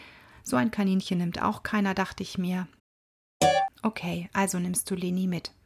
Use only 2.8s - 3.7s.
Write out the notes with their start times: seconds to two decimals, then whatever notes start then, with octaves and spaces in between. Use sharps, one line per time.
3.42 C#5 D5 F#5
3.54 G5